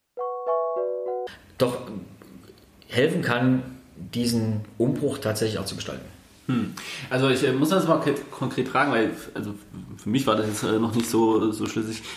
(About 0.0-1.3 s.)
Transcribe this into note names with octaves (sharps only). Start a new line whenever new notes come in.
B4 F#5 C#6
B4 E5 G#5 C#6
F#4 B4 D5
F#4 B4 F#5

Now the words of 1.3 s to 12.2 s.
doch helfen kann, diesen Umbruch tatsächlich auch zu gestalten. Hm. Also ich äh, muss das mal konkret fragen, weil also für mich war das jetzt äh, noch nicht so, so schlüssig.